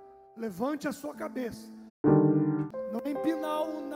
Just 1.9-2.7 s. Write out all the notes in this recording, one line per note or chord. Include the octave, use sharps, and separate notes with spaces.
D3 D#3 G3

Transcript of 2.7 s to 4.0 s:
não é empinar o,